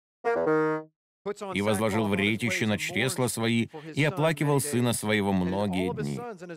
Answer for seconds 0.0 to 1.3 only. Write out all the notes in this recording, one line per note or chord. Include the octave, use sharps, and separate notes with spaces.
A#3
E2
D#3